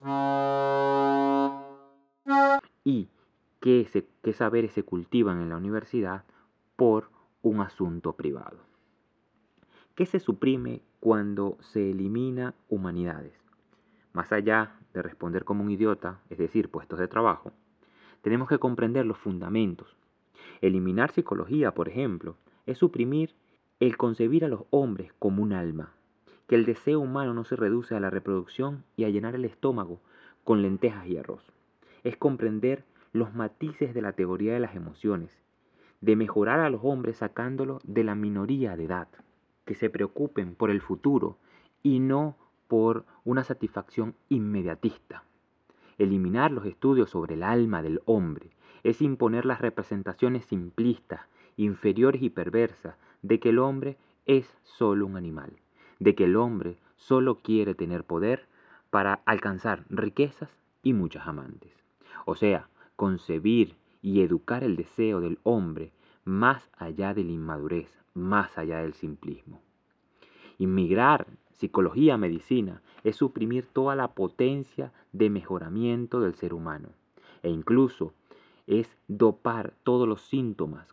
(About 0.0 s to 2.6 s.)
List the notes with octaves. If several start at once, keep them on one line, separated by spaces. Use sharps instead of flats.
C#3
C#4